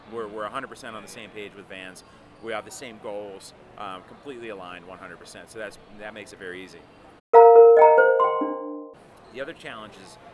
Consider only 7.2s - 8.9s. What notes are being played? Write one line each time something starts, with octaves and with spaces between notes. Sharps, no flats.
A#4 F5 A#5
A#4
D#5 G5 A#5
C5
G5 C6
D4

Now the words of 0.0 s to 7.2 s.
We're, we're 100% on the same page with Vans. We have the same goals, um, completely aligned 100%. So that's that makes it very easy.